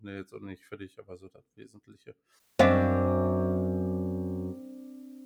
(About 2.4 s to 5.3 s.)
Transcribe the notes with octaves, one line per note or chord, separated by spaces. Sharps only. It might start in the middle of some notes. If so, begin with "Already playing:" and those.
F#2 C4 D4 C5 D#5 F5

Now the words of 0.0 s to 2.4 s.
Nee, jetzt auch nicht fertig, aber so das Wesentliche